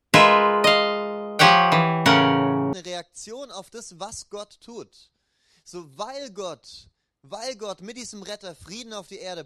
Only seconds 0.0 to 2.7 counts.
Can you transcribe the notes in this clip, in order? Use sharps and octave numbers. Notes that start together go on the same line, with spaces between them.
G#3 F4 G#4 A#4 B4 E5
D#5 F5
F3 G4 C#5 F#5 G5
E3
A2 C#3 C#4 A#4 F#5